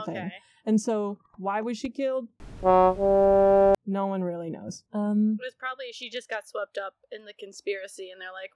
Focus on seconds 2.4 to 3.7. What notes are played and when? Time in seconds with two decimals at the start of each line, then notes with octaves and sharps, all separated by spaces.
2.64 F#3
2.98 G3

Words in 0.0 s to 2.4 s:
okay. thing. And so why was she killed?